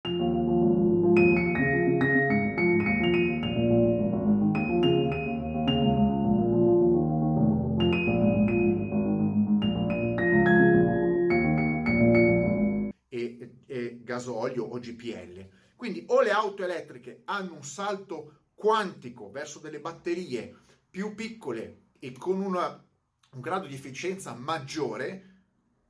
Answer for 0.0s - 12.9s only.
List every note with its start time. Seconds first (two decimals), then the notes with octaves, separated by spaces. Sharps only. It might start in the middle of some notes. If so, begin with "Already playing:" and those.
0.05 F3 F7
0.19 D#2
0.33 D#2
0.47 F3
0.61 G#1
0.75 F3
0.89 G#2
1.03 F3
1.17 D#2 D#7
1.31 F3
1.37 C#7
1.45 D#2
1.55 C#3 A#6
1.73 F3
1.87 C#3
2.01 C#3 A#6
2.15 C#3
2.29 G#2 C#7
2.44 G#1
2.57 F3 C#7
2.72 G#2
2.80 D#7
2.86 D#2 C#7
3.00 F3 F7
3.14 D#2 D#7
3.28 D#2
3.43 A#1 F7
3.56 A#2
3.70 A#1
3.85 A#1
3.98 G#1
4.13 G#1
4.26 G#2
4.41 D#3
4.55 D#2 D#7
4.69 F3
4.83 C#3 F7
4.97 D#2
5.10 D#2 D#7
5.25 D#2
5.40 D#2
5.54 D#2
5.67 C#3 F7
5.81 C#2
5.96 C#2
6.09 C#2
6.24 A#1
6.38 A#2
6.52 F3
6.66 F3
6.80 D#2
6.94 D#3
7.09 D#2
7.22 D#3
7.36 F1
7.51 F1
7.64 F1
7.78 F3 F7
7.92 F3 D#7
8.07 A#1
8.21 G#2
8.34 A#1
8.48 F3 D#7
8.63 G#2
8.77 G#1
8.91 G#1
9.05 D#3
9.19 G#2
9.33 G#2
9.47 G#2
9.62 A#1 F7
9.75 A#1
9.89 A#2 D#7
10.03 A#1
10.18 F3 A#6
10.32 C#2
10.45 F3 G#6
10.59 C#3
10.74 A#1
10.87 F3
11.03 F3
11.15 F3
11.30 D#2 C#7
11.44 D#3
11.58 D#2 C#7
11.72 D#2
11.86 A#1 C#7
12.00 A#2
12.15 F3 C#7
12.28 A#1
12.43 G#1
12.56 G#1